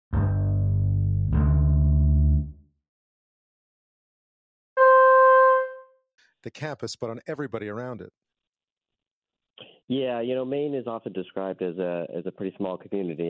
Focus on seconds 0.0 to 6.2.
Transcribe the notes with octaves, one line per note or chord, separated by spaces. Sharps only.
G1 G2
D2 D3 G#3
C5